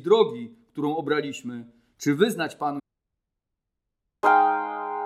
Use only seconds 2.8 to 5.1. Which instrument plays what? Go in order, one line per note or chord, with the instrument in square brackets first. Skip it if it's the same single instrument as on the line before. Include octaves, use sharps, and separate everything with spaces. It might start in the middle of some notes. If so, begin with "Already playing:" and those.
[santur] G#3 D#4 F5 G5